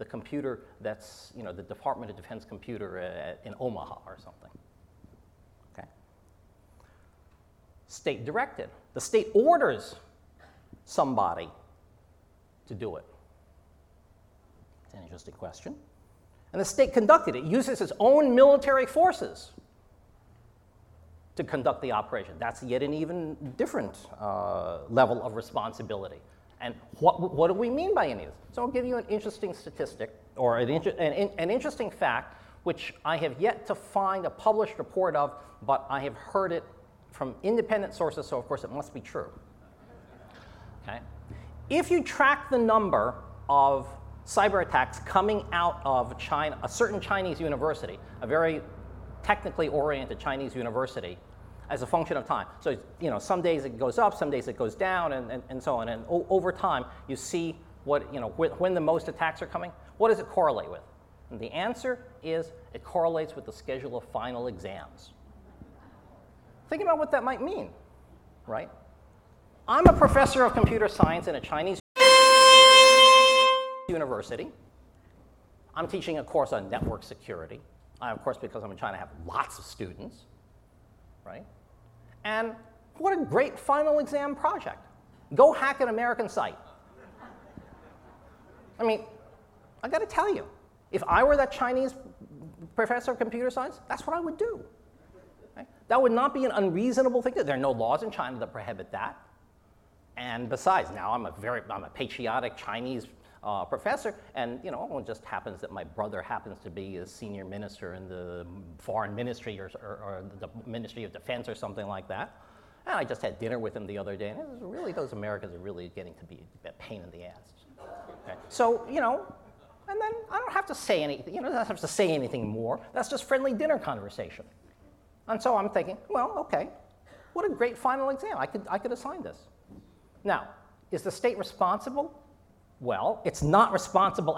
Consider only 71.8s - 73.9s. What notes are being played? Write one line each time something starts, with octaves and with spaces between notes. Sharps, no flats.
C5 C6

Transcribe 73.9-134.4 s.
university. I'm teaching a course on network security. I, of course, because I'm in China, have lots of students right? And what a great final exam project. Go hack an American site. I mean, I got to tell you, if I were that Chinese professor of computer science, that's what I would do. Right? That would not be an unreasonable thing. There are no laws in China that prohibit that. And besides, now I'm a very I'm a patriotic Chinese uh, professor, and you know, it just happens that my brother happens to be a senior minister in the foreign ministry or, or, or the Ministry of Defense or something like that. And I just had dinner with him the other day, and it was really those Americans are really getting to be a pain in the ass. Okay. So you know, and then I don't have to say anything. You know, I don't have to say anything more. That's just friendly dinner conversation. And so I'm thinking, well, okay, what a great final exam. I could I could assign this. Now, is the state responsible well, it's not responsible